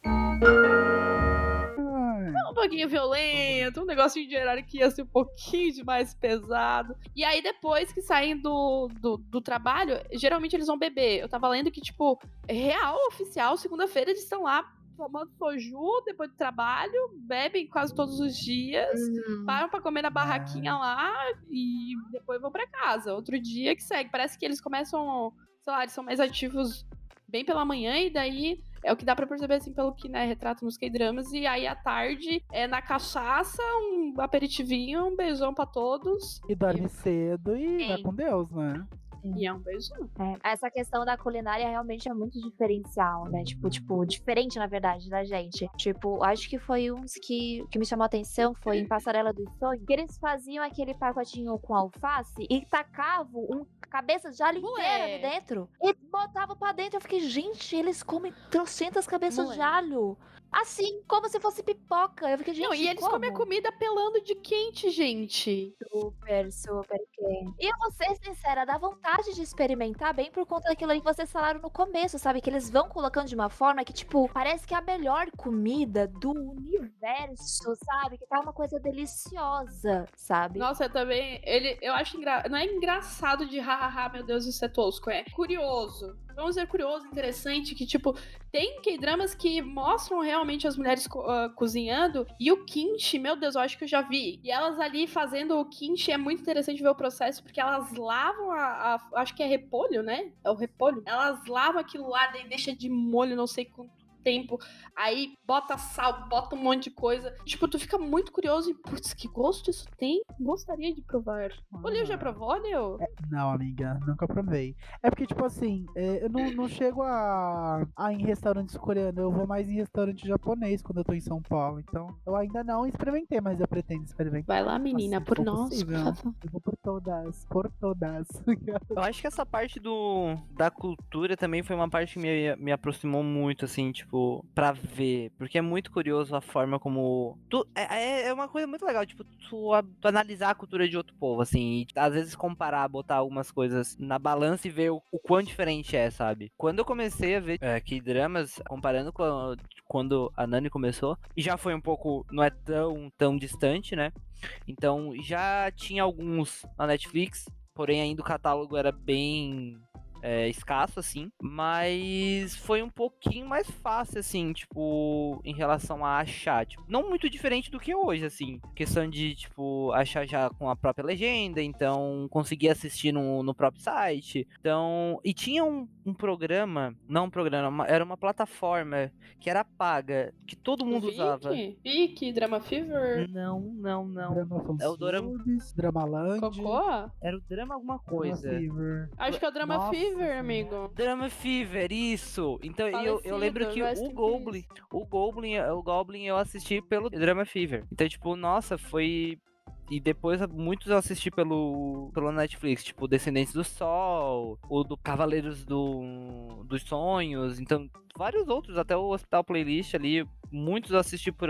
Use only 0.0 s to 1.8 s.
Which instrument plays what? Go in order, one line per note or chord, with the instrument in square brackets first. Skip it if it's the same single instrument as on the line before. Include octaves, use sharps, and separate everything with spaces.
[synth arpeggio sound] B1 A3 C#7 [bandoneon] B2 D#4
[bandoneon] A#2 B3 [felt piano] A#3 F6
[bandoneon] F#2 D#5 [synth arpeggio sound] C4 A4
[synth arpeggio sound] A1 D2